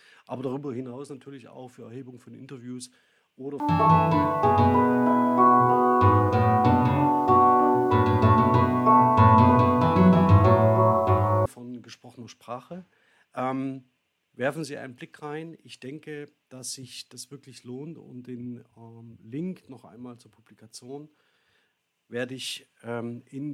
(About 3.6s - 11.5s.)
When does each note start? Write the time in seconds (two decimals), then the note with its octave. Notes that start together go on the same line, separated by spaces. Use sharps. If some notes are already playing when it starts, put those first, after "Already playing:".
Already playing: D4
3.69 E3
3.79 A3
3.89 E3
4.11 D3 B4
4.43 B2 G#4
4.58 B2
4.74 B4
5.06 E4
5.37 F#4
5.69 B3
6.01 G#2 B3
6.32 A2 B3
6.64 B2 D4
6.85 C#3
6.96 D4
7.28 B2 F#4
7.59 D4
7.90 A2 B4
8.06 A2
8.22 A2 A3
8.38 B2
8.54 B2 B4
8.86 A3
9.17 A2 B4
9.38 B2
9.49 B4
9.59 B2
9.81 E3 E4
9.96 F#3
10.12 E3 E4
10.29 G#2
10.44 A2 F#3
10.75 F#3
11.07 G#2 F#3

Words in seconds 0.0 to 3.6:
aber darüber hinaus natürlich auch für Erhebung von Interviews oder